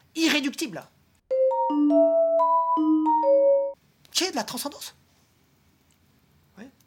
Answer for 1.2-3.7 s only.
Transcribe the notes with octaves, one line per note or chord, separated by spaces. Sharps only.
C5
A#5
D4
E5
B5
D#4
A#5
C#5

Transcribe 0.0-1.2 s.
irréductible,